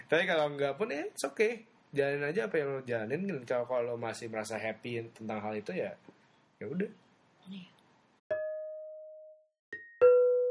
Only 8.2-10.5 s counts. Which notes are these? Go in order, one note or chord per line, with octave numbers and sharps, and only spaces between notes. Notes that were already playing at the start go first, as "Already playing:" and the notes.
D#5
A#6
B4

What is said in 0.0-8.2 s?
tapi kalau enggak pun ya it's okay jalanin aja apa yang lo jalanin dan kalau kalau lo masih merasa happy tentang hal itu ya ya udah Iya.